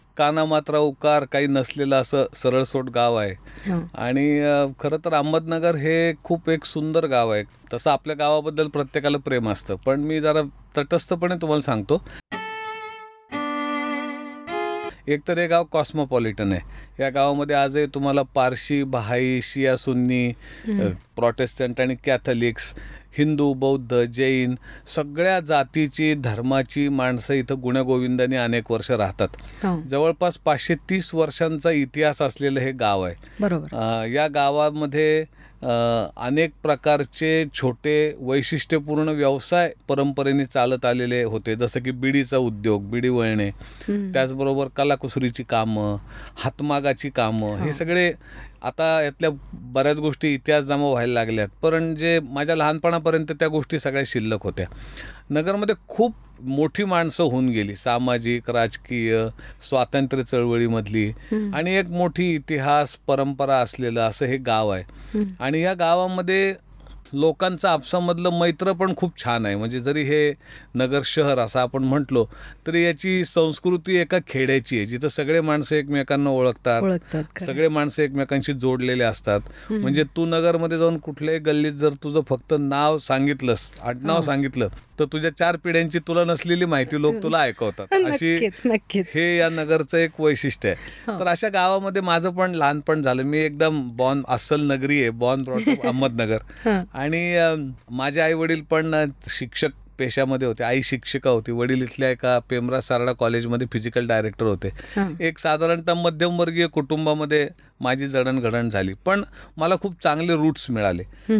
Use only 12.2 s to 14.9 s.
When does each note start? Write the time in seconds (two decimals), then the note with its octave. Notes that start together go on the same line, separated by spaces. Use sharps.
12.32 A4
13.30 B3 D4
14.47 F4 G#4